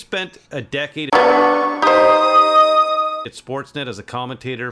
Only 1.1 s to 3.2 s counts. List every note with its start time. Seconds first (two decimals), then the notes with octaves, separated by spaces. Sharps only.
1.13 F#3 G3 B3 D4 C#6
1.82 D#4 G4 C5 D#5 D#6